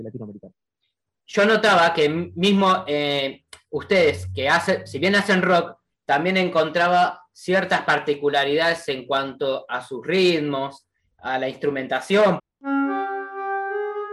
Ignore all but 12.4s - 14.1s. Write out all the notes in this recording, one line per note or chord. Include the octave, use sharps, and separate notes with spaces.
C#4
G4
G4
G#4
G#4